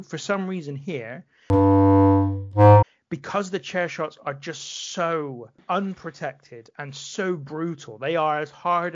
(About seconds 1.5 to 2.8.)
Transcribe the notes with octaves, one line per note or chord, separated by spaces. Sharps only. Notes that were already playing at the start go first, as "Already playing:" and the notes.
Already playing: G2
G#2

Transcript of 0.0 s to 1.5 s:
For some reason here,